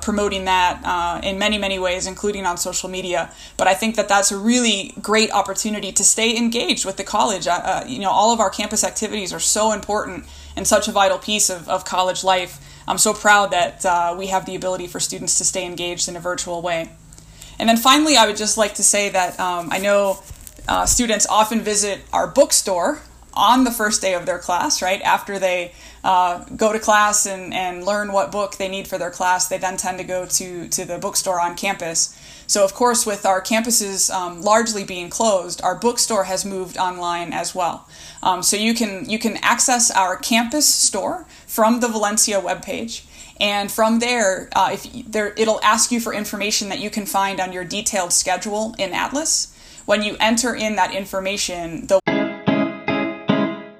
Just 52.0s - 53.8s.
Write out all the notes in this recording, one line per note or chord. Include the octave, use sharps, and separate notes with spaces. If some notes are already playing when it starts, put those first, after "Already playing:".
G#3 C#4 E4 G#4
G#3 C#4 E4 G#4
G#3 C#4 E4 G#4
G#3 C#4 E4 G#4